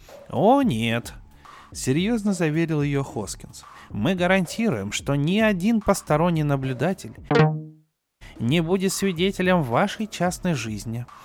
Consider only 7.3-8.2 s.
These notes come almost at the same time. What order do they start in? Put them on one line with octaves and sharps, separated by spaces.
D3 A#3 D#3